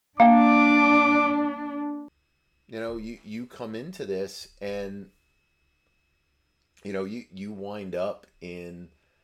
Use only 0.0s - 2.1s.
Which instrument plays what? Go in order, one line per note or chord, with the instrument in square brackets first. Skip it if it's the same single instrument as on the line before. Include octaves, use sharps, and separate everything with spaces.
[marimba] A#3 [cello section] D4 [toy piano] F5 G5 [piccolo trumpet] D6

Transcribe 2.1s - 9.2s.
you know you you come into this and you know you you wind up in